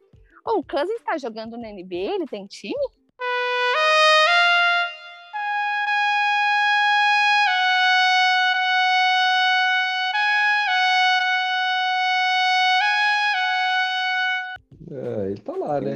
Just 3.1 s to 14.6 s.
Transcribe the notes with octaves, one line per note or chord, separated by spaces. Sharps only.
B4
D#5
F5
G#5
G#5
F#5
F#5
G#5
F#5
F#5
G#5
F#5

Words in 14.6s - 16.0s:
É, ele tá lá, né?